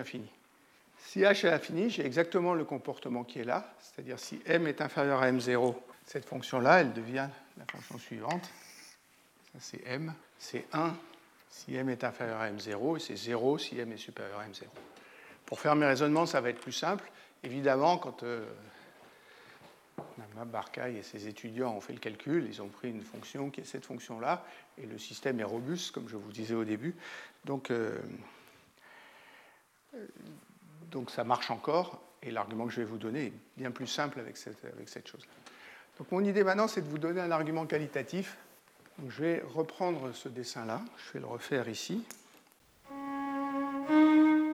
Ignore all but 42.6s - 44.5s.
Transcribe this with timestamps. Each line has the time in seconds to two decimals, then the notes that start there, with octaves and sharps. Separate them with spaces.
42.89 C#4
43.85 D#4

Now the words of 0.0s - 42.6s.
est infini. Si h est infini, j'ai exactement le comportement qui est là, c'est-à-dire si m est inférieur à m0, cette fonction-là, elle devient la fonction suivante. Ça, c'est m, c'est 1 si m est inférieur à m0, et c'est 0 si m est supérieur à m0. Pour faire mes raisonnements, ça va être plus simple. Évidemment, quand euh, Barcaille et ses étudiants ont fait le calcul, ils ont pris une fonction qui est cette fonction-là, et le système est robuste, comme je vous disais au début. Donc, euh, donc ça marche encore, et l'argument que je vais vous donner est bien plus simple avec cette, avec cette chose-là. Donc mon idée maintenant, c'est de vous donner un argument qualitatif. je vais reprendre ce dessin-là, je vais le refaire ici,